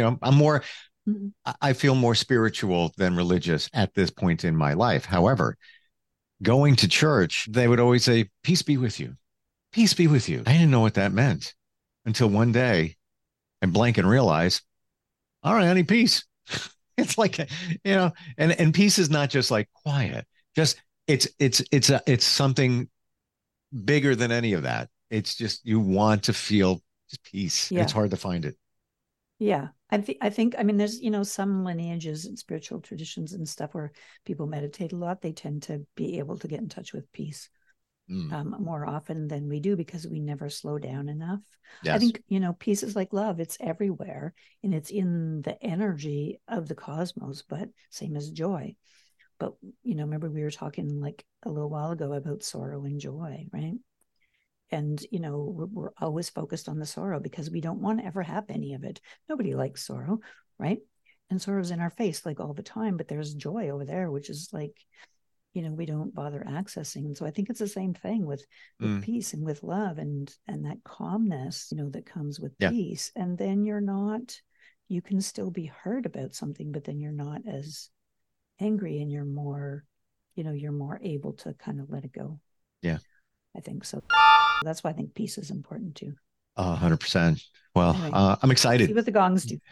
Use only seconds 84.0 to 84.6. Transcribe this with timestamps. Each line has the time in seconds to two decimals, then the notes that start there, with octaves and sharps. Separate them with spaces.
84.10 F6
84.13 A5
84.17 D6
84.20 D#6